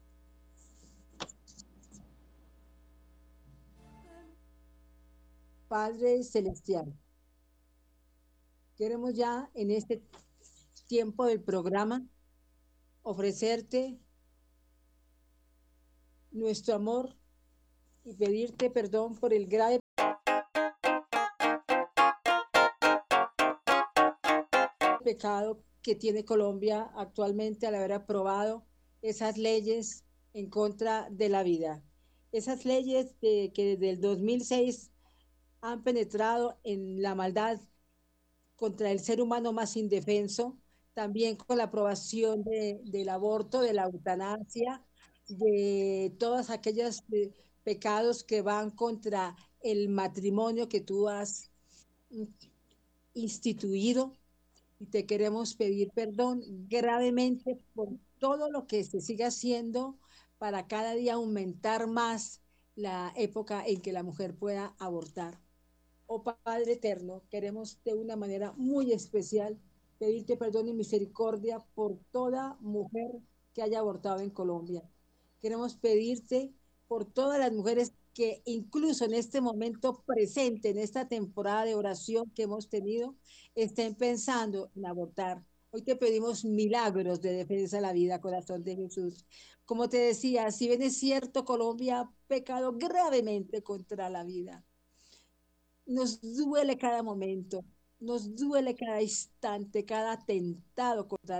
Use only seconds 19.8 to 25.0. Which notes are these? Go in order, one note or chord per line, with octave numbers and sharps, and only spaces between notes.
C3 D#3 G#3
G#3 C4 D#4 G#4
G#3 D#4 G#4
F3 C4 D#4
A#3 F4 G#4
D#3 A#3 D#4 G#4
F3 C4 D#4
A#3 C#4 F4 G#4
A#3 F4 A#4
G#3 C4 F4 A#4
G#3 C4 D#4 A#4
C#3 F#3 A#3
C3 D#3 A#3
A#3 C#4 F4 G#4
D#3 F#3 C#4
D#3 A#3 F4 G#4
C#3 G#3 C4 F4
D#3 F#3 A#3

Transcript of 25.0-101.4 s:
pecado que tiene Colombia actualmente al haber aprobado esas leyes en contra de la vida. Esas leyes que desde el 2006 han penetrado en la maldad contra el ser humano más indefenso, también con la aprobación del aborto, de la eutanasia, de todas aquellas pecados que van contra el matrimonio que tú has instituido y te queremos pedir perdón gravemente por todo lo que se sigue haciendo para cada día aumentar más la época en que la mujer pueda abortar. Oh Padre Eterno, queremos de una manera muy especial pedirte perdón y misericordia por toda mujer que haya abortado en Colombia. Queremos pedirte por todas las mujeres que incluso en este momento presente, en esta temporada de oración que hemos tenido, estén pensando en abortar. Hoy te pedimos milagros de defensa de la vida, corazón de Jesús. Como te decía, si bien es cierto, Colombia ha pecado gravemente contra la vida. Nos duele cada momento, nos duele cada instante, cada atentado contra